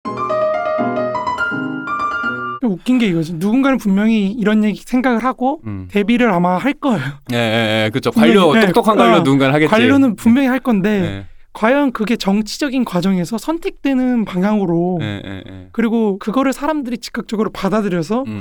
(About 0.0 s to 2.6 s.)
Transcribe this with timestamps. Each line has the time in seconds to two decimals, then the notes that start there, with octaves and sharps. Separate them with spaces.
0.05 B2 G#3 B3 C6
0.17 D6
0.29 D#5
0.41 D#5
0.54 F5
0.65 D#5
0.78 B2 G#3 B3 F5
0.96 D#5
1.15 B5
1.27 B5
1.38 F6
1.51 C3 D#3 G#3
1.87 D6
1.99 D6
2.11 F6
2.23 B2 B3 F6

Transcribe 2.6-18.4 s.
웃긴 게 이거지. 누군가는 분명히 이런 얘기 생각을 하고 음. 대비를 아마 할 거예요. 예, 예, 예. 그렇죠. 관료 네, 똑똑한 관료 아, 누군가는 하겠지. 관료는 분명히 할 건데 예, 과연 그게 정치적인 과정에서 선택되는 방향으로 예, 예, 예. 그리고 그거를 사람들이 즉각적으로 받아들여서 음.